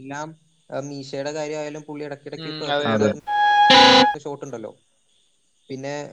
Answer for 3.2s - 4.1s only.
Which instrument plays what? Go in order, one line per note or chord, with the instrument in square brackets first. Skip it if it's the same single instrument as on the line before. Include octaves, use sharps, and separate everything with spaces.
[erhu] G#5
[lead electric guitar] C4 B4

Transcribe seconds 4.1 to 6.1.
ഷോട്ട് ഉണ്ടല്ലോ. പിന്നെ